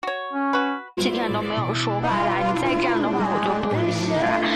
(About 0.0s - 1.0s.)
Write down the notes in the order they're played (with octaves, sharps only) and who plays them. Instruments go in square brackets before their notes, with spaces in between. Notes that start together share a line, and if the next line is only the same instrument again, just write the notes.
[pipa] F#4 C#5
[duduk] C#4
[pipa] F#4 B4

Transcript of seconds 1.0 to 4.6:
几天都没有说话啦！你再这样的话，我就不理你了。